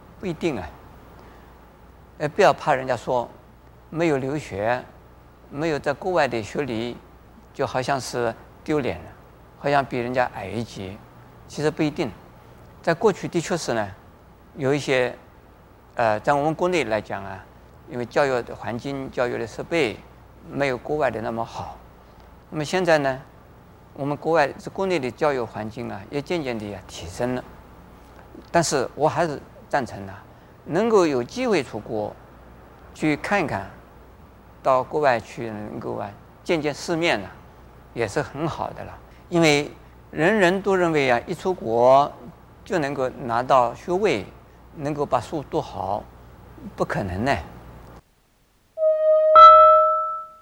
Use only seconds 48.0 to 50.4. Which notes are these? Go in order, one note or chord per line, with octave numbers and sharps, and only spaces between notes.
D#5
E6